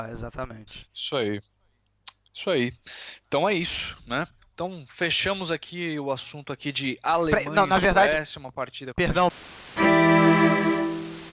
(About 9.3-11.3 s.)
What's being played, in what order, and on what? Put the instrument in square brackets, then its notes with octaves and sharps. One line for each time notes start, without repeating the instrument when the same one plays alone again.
[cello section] E3 G#3 E4 G4 D5